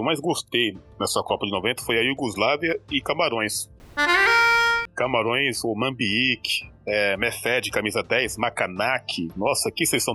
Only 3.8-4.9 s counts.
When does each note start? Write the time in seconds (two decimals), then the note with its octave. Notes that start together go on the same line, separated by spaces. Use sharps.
3.98 D4
4.07 F4
4.17 G4
4.27 A#4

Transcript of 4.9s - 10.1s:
Camarões, o Mambique, é, Mefed, camisa 10, Macanak, nossa, que seleção